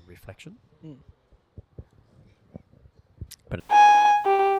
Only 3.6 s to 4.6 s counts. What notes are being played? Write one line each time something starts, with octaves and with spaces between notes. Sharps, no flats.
G#5
G4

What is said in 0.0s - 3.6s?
reflection. Mm. But